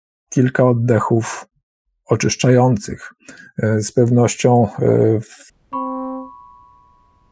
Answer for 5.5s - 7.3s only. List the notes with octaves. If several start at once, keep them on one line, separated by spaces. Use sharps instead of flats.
C4 B5 C#6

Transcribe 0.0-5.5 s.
kilka oddechów oczyszczających. E, z pewnością e,